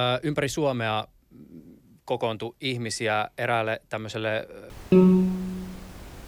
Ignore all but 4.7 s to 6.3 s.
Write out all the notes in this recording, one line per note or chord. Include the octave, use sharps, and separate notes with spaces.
F#3